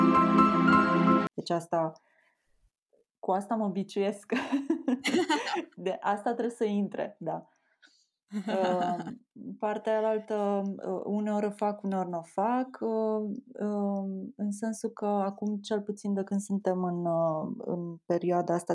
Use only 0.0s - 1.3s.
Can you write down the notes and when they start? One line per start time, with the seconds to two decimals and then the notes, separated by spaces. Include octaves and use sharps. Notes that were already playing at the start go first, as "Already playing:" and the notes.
Already playing: F3 G#3 C4 E4 C6 D6 E6
0.15 C6 E6
0.38 C6 E6
0.68 F6
0.72 C6 E6
1.07 C6 E6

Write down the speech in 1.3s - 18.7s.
Deci asta, cu asta mă biciuiesc. de asta trebuie să intre, da. Uh, partea alaltă, uh, uneori o fac, uneori nu o fac, uh, uh, în sensul că acum, cel puțin de când suntem în, uh, în perioada asta